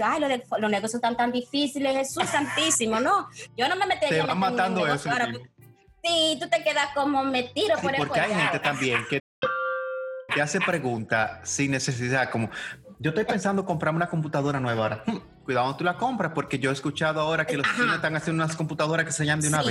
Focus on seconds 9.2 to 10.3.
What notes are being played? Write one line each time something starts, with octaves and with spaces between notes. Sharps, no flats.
C5 D6 F6 G6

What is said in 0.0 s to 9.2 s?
Ay, los, de- los negocios están tan difíciles, Jesús santísimo, no. Yo no me metería Te a va meter en un matando eso. ahora. Sí, tú te quedas como me tiro Sí, por el porque hay gente también que